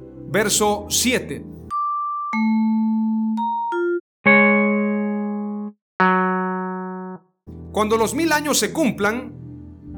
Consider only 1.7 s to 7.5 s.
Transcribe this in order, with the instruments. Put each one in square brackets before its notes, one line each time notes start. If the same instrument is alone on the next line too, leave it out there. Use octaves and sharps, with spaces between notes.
[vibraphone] D6
A3
A#5
F4
[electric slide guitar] G#3 C#5
[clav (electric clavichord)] F#3